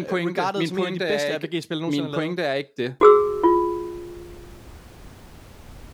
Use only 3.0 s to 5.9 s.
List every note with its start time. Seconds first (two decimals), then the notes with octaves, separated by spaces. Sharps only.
3.01 F#4 G#4 E6
3.44 F4